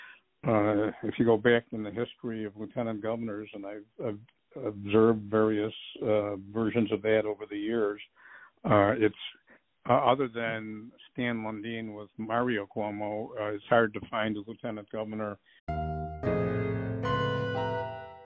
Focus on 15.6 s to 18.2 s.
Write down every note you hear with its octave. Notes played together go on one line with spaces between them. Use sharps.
D#2 F5
A#1 F2 A2 C3 G#4 D#5
C#2 B4 C6
G4 E5 A#5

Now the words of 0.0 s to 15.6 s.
uh, if you go back in the history of lieutenant governors, and I've, I've observed various uh, versions of that over the years. Uh, it's uh, other than Stan Lundine with Mario Cuomo, uh, it's hard to find a lieutenant governor